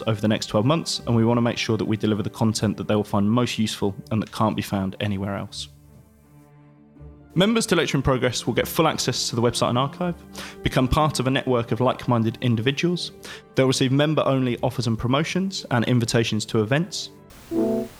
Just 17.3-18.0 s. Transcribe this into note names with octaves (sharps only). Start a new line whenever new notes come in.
B2 A3 E4